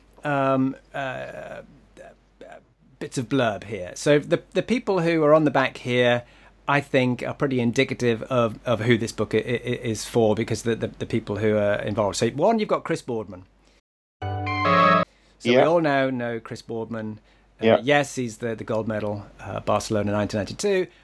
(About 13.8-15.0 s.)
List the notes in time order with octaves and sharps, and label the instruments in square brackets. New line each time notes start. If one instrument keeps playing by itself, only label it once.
[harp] G2 F#5
[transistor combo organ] C6 [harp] D7
[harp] F3 G#4 [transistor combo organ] C#5 D#5 E5
[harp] G3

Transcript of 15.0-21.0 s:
So yeah. we all now know Chris Boardman. Uh, yeah. Yes, he's the, the gold medal uh, Barcelona 1992.